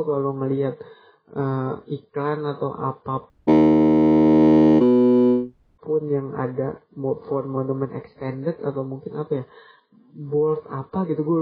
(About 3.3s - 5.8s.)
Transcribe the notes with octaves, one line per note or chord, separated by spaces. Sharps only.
D#2
B2